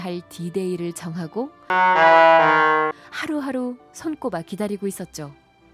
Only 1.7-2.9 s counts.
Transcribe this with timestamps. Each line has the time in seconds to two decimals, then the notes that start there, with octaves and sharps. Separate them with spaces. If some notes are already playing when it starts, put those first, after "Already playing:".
Already playing: F#3
1.95 E3
2.39 D#3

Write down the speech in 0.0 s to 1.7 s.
할 디데이를 정하고